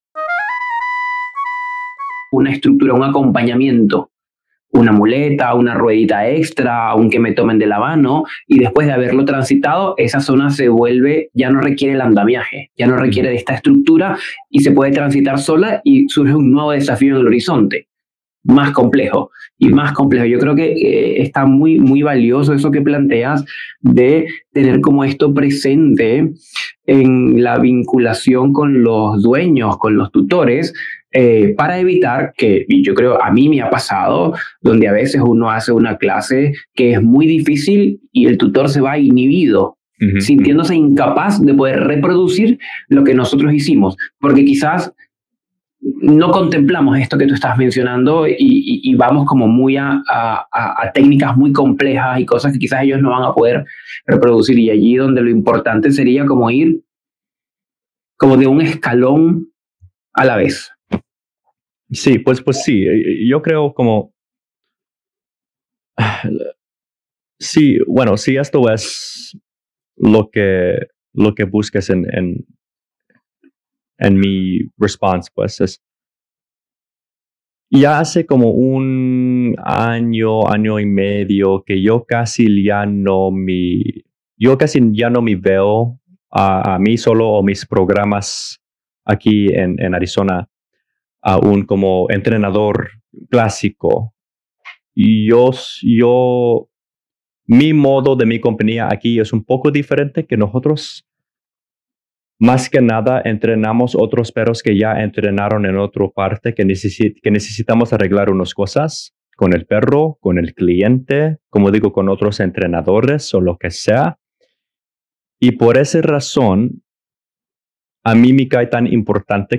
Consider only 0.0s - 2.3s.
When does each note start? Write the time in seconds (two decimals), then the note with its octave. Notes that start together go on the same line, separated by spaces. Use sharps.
0.17 D#5
0.28 F5
0.39 G#5
0.49 B5
0.60 B5
0.70 A#5
0.81 B5
1.36 C#6
1.45 B5
1.99 C#6
2.10 B5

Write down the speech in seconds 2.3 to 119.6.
una estructura, un acompañamiento una muleta, una ruedita extra, aunque me tomen de la mano, y después de haberlo transitado, esa zona se vuelve, ya no requiere el andamiaje, ya no requiere de esta estructura y se puede transitar sola y surge un nuevo desafío en el horizonte, más complejo y más complejo. Yo creo que está muy, muy valioso eso que planteas de tener como esto presente en la vinculación con los dueños, con los tutores, eh, para evitar que, y yo creo, a mí me ha pasado, donde a veces uno hace una clase que es muy difícil y el tutor se va inhibido, sintiéndose incapaz de poder reproducir lo que nosotros hicimos, porque quizás no contemplamos esto que tú estás mencionando y, vamos como muy a, a, técnicas muy complejas y cosas que quizás ellos no van a poder reproducir. Y allí donde lo importante sería como ir como de un escalón a la vez. Sí, pues, pues sí, eh, yo creo como... Sí, bueno, si esto es lo que, lo que buscas en, en, en mi response, pues es... Ya hace como un año, año y medio que yo casi ya no me, yo casi ya no me veo a, a mí solo o mis programas aquí en, en Arizona, aún como entrenador clásico. Yo, yo, mi modo de mi compañía aquí es un poco diferente que nosotros. Más que nada entrenamos otros perros que ya entrenaron en otra parte que, que necesitamos arreglar unas cosas con el perro, con el cliente, como digo, con otros entrenadores o lo que sea. Y por esa razón, a mí me cae tan importante,